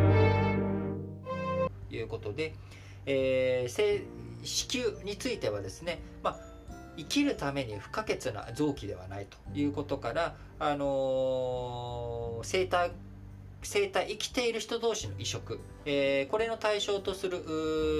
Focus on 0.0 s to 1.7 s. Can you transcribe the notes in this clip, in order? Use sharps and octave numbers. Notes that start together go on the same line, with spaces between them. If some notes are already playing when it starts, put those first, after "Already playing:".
Already playing: G1 G2 D#3 G3
A4
F#2 D#3 F#3 C5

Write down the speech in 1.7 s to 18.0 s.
ということで、えー、子宮についてはですね、まあ生きるために不可欠な臓器ではないということから、あのー、生体生体生きている人同士の移植、えー、これの対象とする